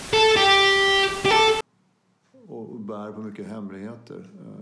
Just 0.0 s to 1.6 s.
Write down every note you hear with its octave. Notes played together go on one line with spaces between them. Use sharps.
A4
G4
G4
A4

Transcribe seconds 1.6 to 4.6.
och bär på mycket hemligheter.